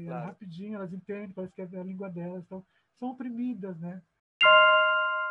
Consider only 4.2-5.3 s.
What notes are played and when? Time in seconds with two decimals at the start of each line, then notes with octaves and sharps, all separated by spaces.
4.41 D#5 C6 F6 C7 F7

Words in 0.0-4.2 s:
E claro. rapidinho, elas entendem, parece que é a língua delas. Então, são oprimidas, né?